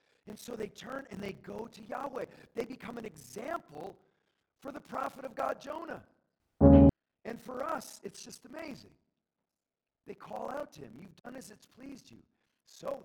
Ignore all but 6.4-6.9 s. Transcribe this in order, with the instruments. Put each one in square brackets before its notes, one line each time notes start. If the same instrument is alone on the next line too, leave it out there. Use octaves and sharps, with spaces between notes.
[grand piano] D#2 C#3 G#3 C#4 G#4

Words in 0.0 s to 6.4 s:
And so they turn and they go to Yahweh. They become an example for the prophet of God, Jonah.